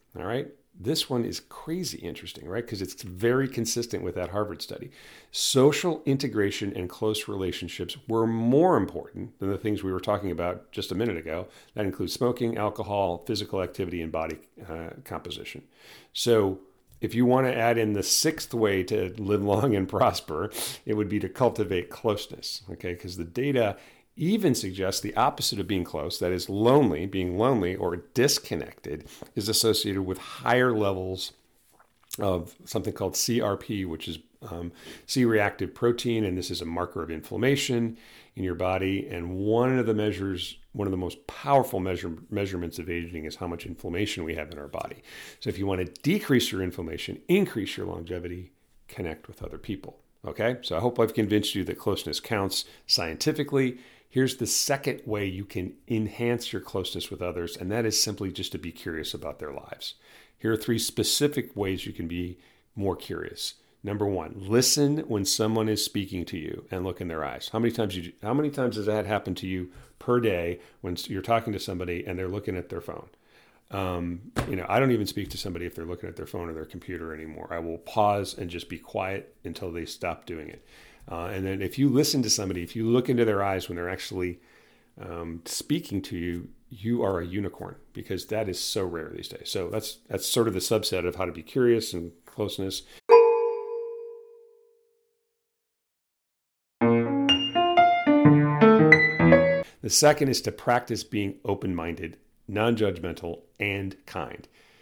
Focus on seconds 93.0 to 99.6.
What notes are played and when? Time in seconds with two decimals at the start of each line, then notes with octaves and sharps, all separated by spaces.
93.09 G#4 A#4 A5 B5
96.81 A#2
97.06 C#4
97.29 F7
97.55 F4
97.77 F5
98.07 D4
98.25 D3
98.61 A3
98.79 D#3
98.92 B6
99.19 E2
99.32 C#5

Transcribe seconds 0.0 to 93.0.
All right, this one is crazy interesting, right? Because it's very consistent with that Harvard study. Social integration and close relationships were more important than the things we were talking about just a minute ago. That includes smoking, alcohol, physical activity, and body uh, composition. So, if you want to add in the sixth way to live long and prosper, it would be to cultivate closeness, okay? Because the data even suggests the opposite of being close, that is, lonely, being lonely or disconnected, is associated with higher levels of something called CRP, which is um, C reactive protein, and this is a marker of inflammation in your body. And one of the measures, one of the most powerful measure, measurements of aging is how much inflammation we have in our body. So if you want to decrease your inflammation, increase your longevity, connect with other people. Okay, so I hope I've convinced you that closeness counts scientifically. Here's the second way you can enhance your closeness with others, and that is simply just to be curious about their lives. Here are three specific ways you can be more curious. Number one, listen when someone is speaking to you and look in their eyes. How many times you, how many times does that happen to you per day when you're talking to somebody and they're looking at their phone? Um, you know, I don't even speak to somebody if they're looking at their phone or their computer anymore. I will pause and just be quiet until they stop doing it. Uh, and then if you listen to somebody, if you look into their eyes when they're actually um, speaking to you, you are a unicorn because that is so rare these days. So that's that's sort of the subset of how to be curious and closeness.